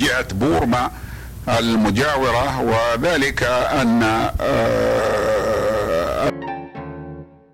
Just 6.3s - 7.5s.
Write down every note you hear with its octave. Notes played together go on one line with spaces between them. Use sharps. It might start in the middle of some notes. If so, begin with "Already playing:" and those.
Already playing: D#2 D3 F3 A3 C#4
A#5
G5 A5
D#2 D3 F3 A3 C#4